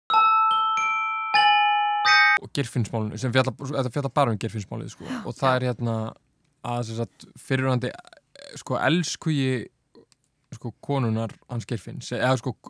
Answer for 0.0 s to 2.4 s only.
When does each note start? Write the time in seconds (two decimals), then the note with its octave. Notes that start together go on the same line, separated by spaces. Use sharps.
0.10 A5 E6
0.51 G7
0.77 D7
1.34 G#5 A6 F#7
2.05 D#6 G6 A#6 B6 C#7 D#7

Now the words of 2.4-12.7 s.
gerfinnsmálinu sem fjalla, fjalla bara um gerfinnsmálið sko. og það er hérna að sagt, fyrirvændi sko, elskuji sko, konunar hans gerfinns eða sko,